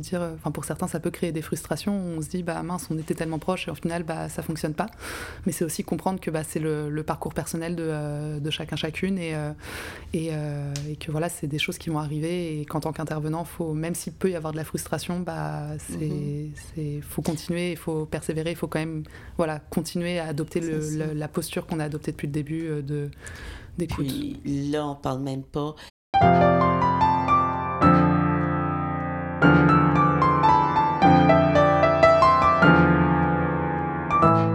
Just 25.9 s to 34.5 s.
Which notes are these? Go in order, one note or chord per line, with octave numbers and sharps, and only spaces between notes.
G5
F2 C3 F3 F5
D5
C6
B5
A5
D6
F2 D3 F3 E6
E2 D3 F3 F6
E6
D6
C6
A5
B5
A5
F2 D3 F3 G5
E5
D5
E5
E5
C6
D6
E2 D3 F3 F6
D6
A2 E3 E6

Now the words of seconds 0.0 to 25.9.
dire, enfin pour certains, ça peut créer des frustrations. On se dit, bah mince, on était tellement proche et au final, bah ça fonctionne pas. Mais c'est aussi comprendre que bah, c'est le, parcours personnel de, de chacun chacune et et, et, que voilà, c'est des choses qui vont arriver et qu'en tant qu'intervenant, faut même s'il peut y avoir de la frustration, bah c'est mm-hmm. faut continuer, il faut persévérer, il faut quand même voilà continuer à adopter la posture qu'on a adoptée depuis le début euh, de d'écoute. là, on parle même pas